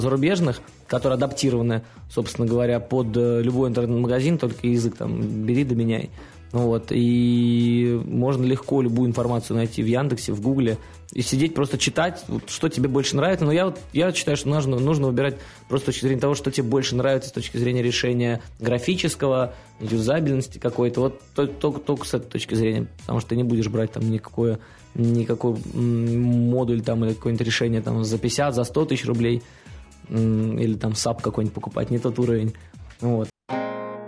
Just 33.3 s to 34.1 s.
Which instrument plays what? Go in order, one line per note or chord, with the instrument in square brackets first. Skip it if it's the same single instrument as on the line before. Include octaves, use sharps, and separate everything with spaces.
[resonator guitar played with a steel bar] A#2 G#3 C4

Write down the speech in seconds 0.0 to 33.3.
зарубежных, которые адаптированы, собственно говоря, под э, любой интернет-магазин, только язык там бери да меняй. Вот, и можно легко любую информацию найти в Яндексе, в Гугле, и сидеть просто читать, вот, что тебе больше нравится. Но я, вот, я считаю, что нужно, нужно выбирать просто с точки зрения того, что тебе больше нравится с точки зрения решения графического, юзабельности какой-то. Вот только, только с этой точки зрения. Потому что ты не будешь брать там никакое, никакой модуль там или какое-нибудь решение там за 50, за 100 тысяч рублей или там SAP какой-нибудь покупать, не тот уровень. Вот,